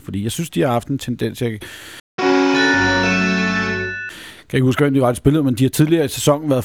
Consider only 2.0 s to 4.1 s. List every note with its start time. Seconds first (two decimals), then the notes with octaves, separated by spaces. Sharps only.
2.19 A#3 C#4 F#4 B4
2.53 D3 F#6 A6 D#7
2.73 G1 F#3
3.03 A3 E7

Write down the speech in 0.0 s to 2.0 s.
Fordi jeg synes, de har haft en tendens. Jeg